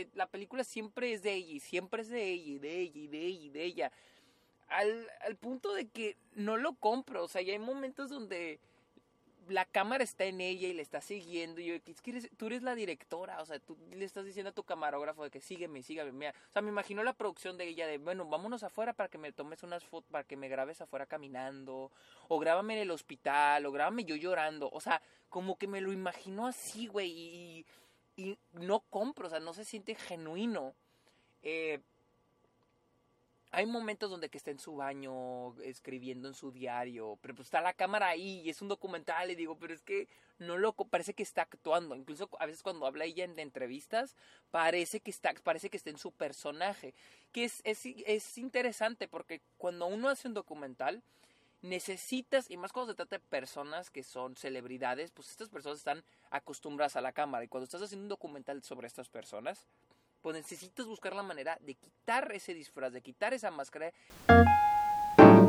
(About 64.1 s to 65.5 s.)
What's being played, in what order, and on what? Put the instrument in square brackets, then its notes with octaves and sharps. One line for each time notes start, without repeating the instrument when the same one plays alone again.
[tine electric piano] F2 A#3 G#6 [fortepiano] F5
[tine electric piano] G#5
[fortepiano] A2 C#4 G5 [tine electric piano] F#3 G3 F4 [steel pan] D#4 A4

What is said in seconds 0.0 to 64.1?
la película siempre es de ella, y siempre es de ella, y de ella, y de ella, y de ella. Al, al punto de que no lo compro. O sea, ya hay momentos donde la cámara está en ella y le está siguiendo. Y yo, es que tú eres la directora, o sea, tú le estás diciendo a tu camarógrafo de que sígueme, sígueme. Mira. O sea, me imagino la producción de ella de, bueno, vámonos afuera para que me tomes unas fotos, para que me grabes afuera caminando, o grábame en el hospital, o grábame yo llorando. O sea, como que me lo imagino así, güey, y, y no compro, o sea, no se siente genuino. Eh, hay momentos donde que está en su baño escribiendo en su diario, pero pues está la cámara ahí y es un documental y digo, pero es que no loco, parece que está actuando, incluso a veces cuando habla ella en entrevistas, parece que está parece que está en su personaje, que es, es, es interesante porque cuando uno hace un documental necesitas, y más cuando se trata de personas que son celebridades, pues estas personas están acostumbradas a la cámara y cuando estás haciendo un documental sobre estas personas, pues necesitas buscar la manera de quitar ese disfraz, de quitar esa máscara